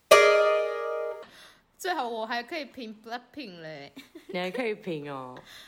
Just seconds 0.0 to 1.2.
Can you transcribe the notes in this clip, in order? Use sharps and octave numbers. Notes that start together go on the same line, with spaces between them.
G#4 A#4 D5 D#5